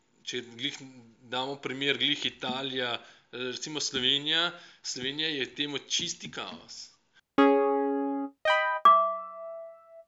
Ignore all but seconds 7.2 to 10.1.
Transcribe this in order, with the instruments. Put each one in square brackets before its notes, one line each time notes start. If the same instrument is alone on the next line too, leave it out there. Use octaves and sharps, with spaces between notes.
[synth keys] C#4 G#4
D#5 G5 B5
[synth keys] E5 [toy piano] D6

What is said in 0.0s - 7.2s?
če glih damo primer, glih Italija, eh, recimo Slovenija, Slovenija je temu čisti kaos.